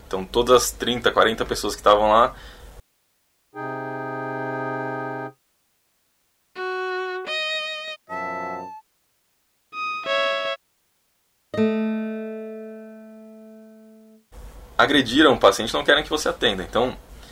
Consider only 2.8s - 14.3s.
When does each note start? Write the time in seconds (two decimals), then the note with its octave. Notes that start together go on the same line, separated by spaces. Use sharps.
3.55 C3 D#4 G#4 G5
6.55 F#4
7.27 D#5
8.10 F#2 B2 F3 E5 A5
9.74 D#6
10.06 C#5 E5
11.54 A3 D#5